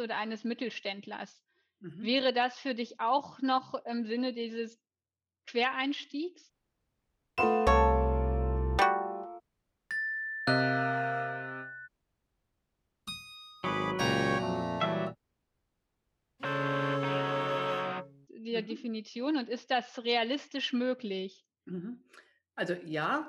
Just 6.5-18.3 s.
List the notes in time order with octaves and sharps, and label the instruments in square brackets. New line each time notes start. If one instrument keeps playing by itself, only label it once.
[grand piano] A3 C6 E7 [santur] B3 F4 B4
[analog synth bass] C2 [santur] A#3 A4 A#4 [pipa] C#5
[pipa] G3 F#4
[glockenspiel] A6
[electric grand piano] C3 D#5 [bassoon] A#3 [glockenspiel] F#6
[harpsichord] D#6
[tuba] G#1 [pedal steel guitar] F#3 B4 [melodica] G#4 B5 D6
[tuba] C#2 [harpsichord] A#2 A#5 [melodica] C#5 G5 C#6
[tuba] F2 [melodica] A3
[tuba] E3 [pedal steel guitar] F#3 G3 E5
[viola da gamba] C#3 [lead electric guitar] D4 C5 [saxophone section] A4 C#5
[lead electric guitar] F#3 D#4